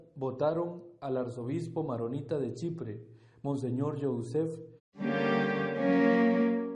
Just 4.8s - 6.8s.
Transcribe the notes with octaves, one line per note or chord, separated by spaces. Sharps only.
D3 G3 A#3 C#4 G4
F#3 A#3 C#4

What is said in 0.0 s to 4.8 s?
votaron al arzobispo maronita de Chipre, Monseñor Joseph